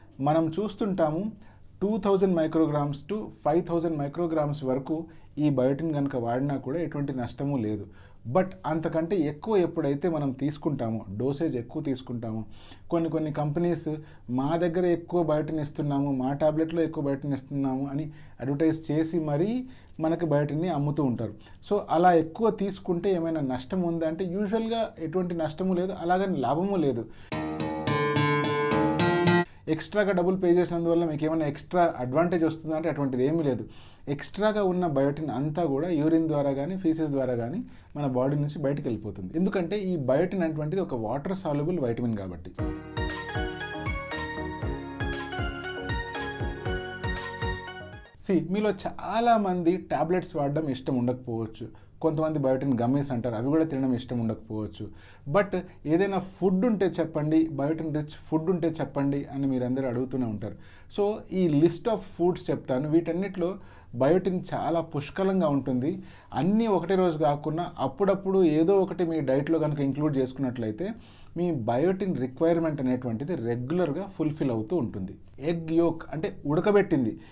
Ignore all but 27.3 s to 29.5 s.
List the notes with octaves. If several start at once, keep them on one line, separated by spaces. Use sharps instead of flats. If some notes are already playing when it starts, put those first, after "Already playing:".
D#2
D#2
D3
D3
D3
D#2
F3
F3